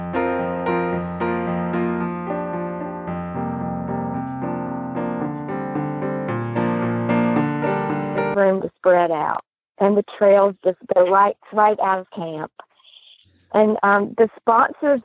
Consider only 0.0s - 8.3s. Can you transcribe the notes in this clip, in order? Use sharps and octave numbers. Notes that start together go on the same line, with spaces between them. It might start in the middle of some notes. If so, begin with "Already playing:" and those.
Already playing: F2
F3 C4 F4 A#4
F2
F3 C4 F4 A#4
F2
F3 A#3 F4 A#4
F2
F3 A#3 F4 A#4
F3
D4 G4
F3
D4 G4
F2
C3 G3 A#3
F2
C3 G3 A#3
C3
F3 A#3 D4
C3
F3 A#3 D4
D3
G3 C4
D3
G3 C4
A#2
F3 A#3 D4
A#2
F3 A#3 D4
D3
G3 D4 A#4
D3
G3 D4 A#4